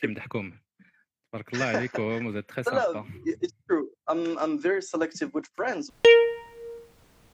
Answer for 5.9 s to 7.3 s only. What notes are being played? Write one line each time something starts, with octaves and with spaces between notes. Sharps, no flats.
A#4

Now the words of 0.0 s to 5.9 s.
كيمدحكم تبارك الله عليكم وزاد تري لا سامبا it's true I'm I'm very selective with friends